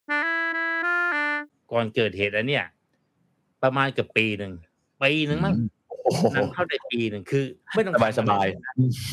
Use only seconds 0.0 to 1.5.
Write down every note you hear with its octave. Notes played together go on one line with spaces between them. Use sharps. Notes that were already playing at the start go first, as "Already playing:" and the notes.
D4
E4
E4
F4
D4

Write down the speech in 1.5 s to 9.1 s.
ก่อนเกิดเหตุอันเนี้ยประมาณเกับปีหนึ่งปีหนึ่งมั้งโอ้โหนำเข้าได้ปีหนึ่งคือ ไม่ต้องสบายทำอะไรสบาย